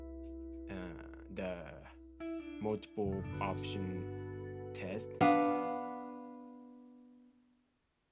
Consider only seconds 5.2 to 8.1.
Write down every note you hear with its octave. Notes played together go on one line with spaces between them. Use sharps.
B3 D4 F5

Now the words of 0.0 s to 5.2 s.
uh, the multiple option test,